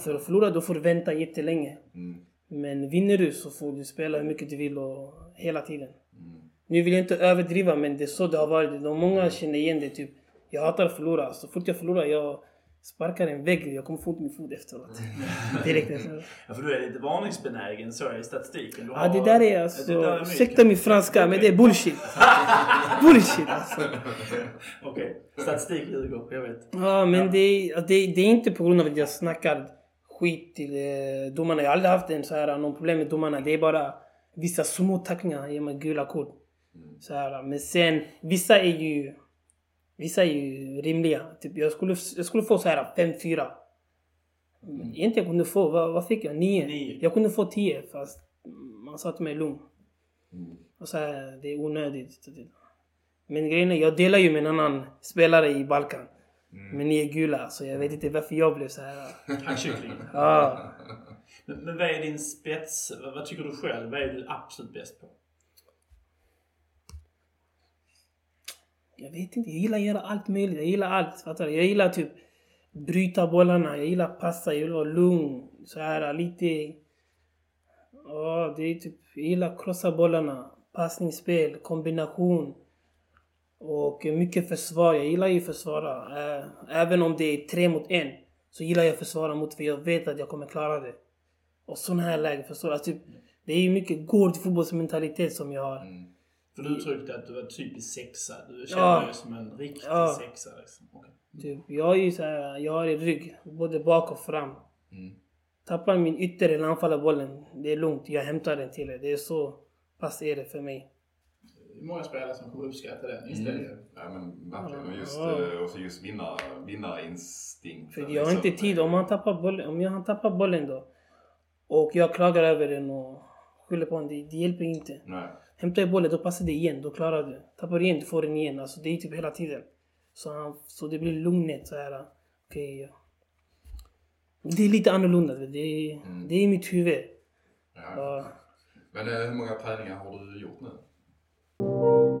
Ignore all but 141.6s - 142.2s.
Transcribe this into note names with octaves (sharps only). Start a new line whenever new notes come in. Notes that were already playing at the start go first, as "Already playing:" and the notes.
Already playing: C2 A#2 G3
A#4